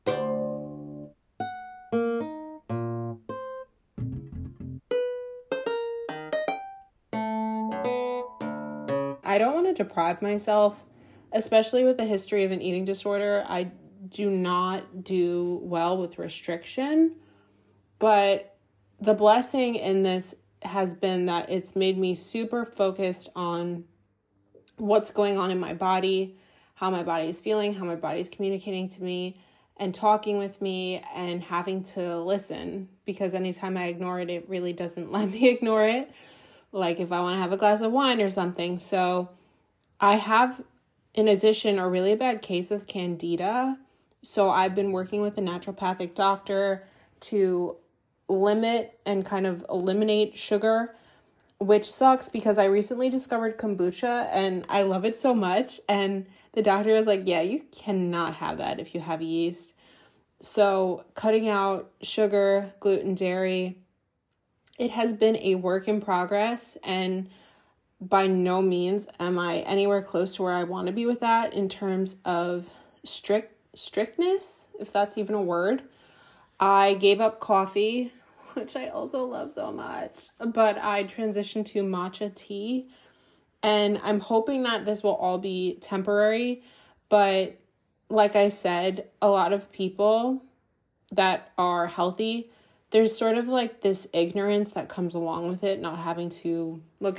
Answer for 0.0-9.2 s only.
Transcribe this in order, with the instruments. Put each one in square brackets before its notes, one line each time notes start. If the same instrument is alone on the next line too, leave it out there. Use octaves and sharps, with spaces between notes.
[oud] D2 C5 D5
[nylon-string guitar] F#5
A#3
D#4
A#2
C5
[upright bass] F2 A#2
C#3 E4
F1 F2
F4
F1
[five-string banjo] B4
C5
A#4
D#3
D#5
G5
[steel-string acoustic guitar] A3
F#2
B3
D2
C#3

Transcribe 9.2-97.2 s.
I don't want to deprive myself, especially with the history of an eating disorder. I do not do well with restriction, but the blessing in this has been that it's made me super focused on what's going on in my body, how my body is feeling, how my body is communicating to me and talking with me and having to listen because anytime I ignore it, it really doesn't let me ignore it. Like if I want to have a glass of wine or something. So I have, in addition, a really bad case of candida. So I've been working with a naturopathic doctor to limit and kind of eliminate sugar, which sucks because I recently discovered kombucha and I love it so much. And the doctor was like, Yeah, you cannot have that if you have yeast. So, cutting out sugar, gluten, dairy, it has been a work in progress. And by no means am I anywhere close to where I want to be with that in terms of strict strictness, if that's even a word. I gave up coffee, which I also love so much, but I transitioned to matcha tea and I'm hoping that this will all be temporary. But like I said, a lot of people that are healthy, there's sort of like this ignorance that comes along with it, not having to look